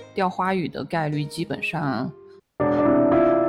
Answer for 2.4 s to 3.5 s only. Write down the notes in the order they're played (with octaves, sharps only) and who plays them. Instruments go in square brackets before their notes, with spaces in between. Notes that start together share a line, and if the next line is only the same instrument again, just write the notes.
[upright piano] E1 [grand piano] D4
[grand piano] D4
[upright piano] C3 [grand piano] E4
[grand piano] E4 [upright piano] F4